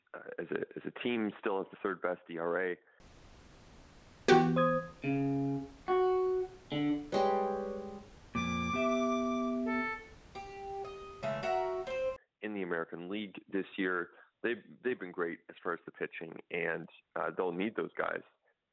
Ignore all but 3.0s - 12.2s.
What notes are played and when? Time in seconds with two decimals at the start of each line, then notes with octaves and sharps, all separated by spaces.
4.28 E3 B3 F#4 G4
4.56 C5 D#6 G#6
5.04 C#3
5.88 F#4
6.72 D3
7.12 G3 G#3 G4 B4 C#5
8.35 F2 A#2 D6
8.73 B3 G4 E5
9.65 A4
10.35 G4
10.85 D#5
11.23 C#3 E3 G#3 A3
11.43 F#4 A#4 E5 F#5
11.87 C4 C5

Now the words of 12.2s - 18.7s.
in the American League this year. They've they've been great as far as the pitching, and uh, they'll need those guys